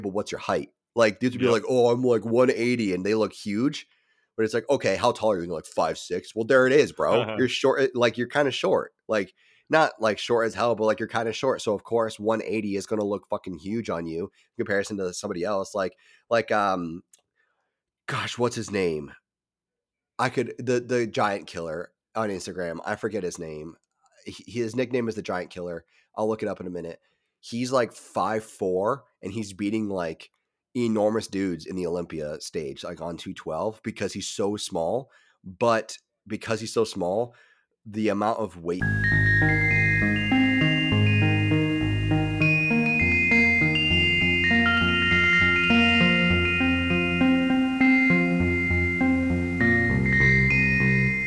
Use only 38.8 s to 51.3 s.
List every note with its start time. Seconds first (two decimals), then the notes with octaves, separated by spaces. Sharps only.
38.81 G#1 G#6
39.04 A#6
39.12 G#1
39.26 A#6
39.42 D#3
39.49 C7
39.61 C7
39.71 G#1 D#7
40.02 G#2
40.16 F7
40.32 C4
40.61 D#3 F7
40.92 G#2
41.07 D#7
41.22 D#3
41.51 D#3
41.81 G#1
42.11 D#3
42.40 D#3 D#7
42.71 A#3
42.86 D#7
43.00 F2 C7
43.12 D#7
43.31 A#3 C7
43.61 D#3
43.75 F7
43.91 F2
44.21 F2 D#7
44.44 A#6
44.51 A#3
44.66 F6
44.77 F2 F7
44.89 D#7
45.02 A#6
45.11 F2 C7
45.24 C7
45.33 A#6
45.41 F2
45.56 D#7
45.64 F7
45.70 A#3 D#7
45.79 F7
46.01 F3 D#7
46.30 F2
46.45 D#7
46.60 C4
46.90 F3 D#7
47.21 C4
47.50 C4
47.81 C4 C7
48.10 F3
48.40 F2
48.70 F2
49.01 C4
49.30 F2
49.61 A#2 A#6
49.90 C2
50.06 C7
50.13 A#6
50.20 C2 C7
50.50 C2 D#7
50.80 C2